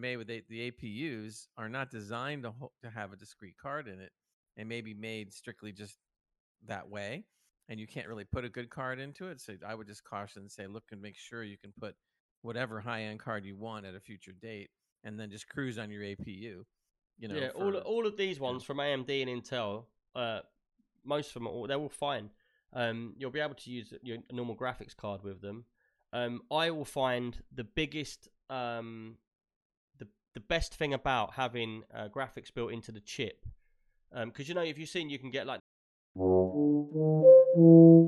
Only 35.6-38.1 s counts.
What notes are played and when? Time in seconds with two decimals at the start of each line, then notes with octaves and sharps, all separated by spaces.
36.17 F#2
36.51 D3
36.93 D#3
37.23 C5
37.55 E3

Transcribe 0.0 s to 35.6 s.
made with the, the APUs are not designed to, ho- to have a discrete card in it and may be made strictly just that way. And you can't really put a good card into it. So I would just caution and say, look and make sure you can put whatever high end card you want at a future date and then just cruise on your APU. You know, yeah, all for- all of these ones from AMD and Intel, uh, most of them are all they're all fine. Um, you'll be able to use your normal graphics card with them. Um, I will find the biggest, um, the the best thing about having uh, graphics built into the chip, because you know if you've seen you can get like